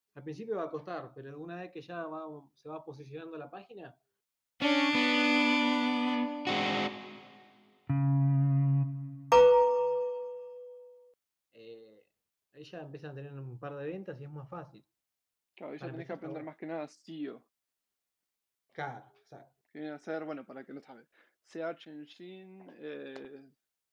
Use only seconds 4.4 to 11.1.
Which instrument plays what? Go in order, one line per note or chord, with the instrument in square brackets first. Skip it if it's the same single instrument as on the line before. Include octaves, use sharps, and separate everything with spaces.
[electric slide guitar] C#4 [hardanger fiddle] D4
[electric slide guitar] B3
G#3 C4 F#4
C#3
[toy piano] B4 A#5 D6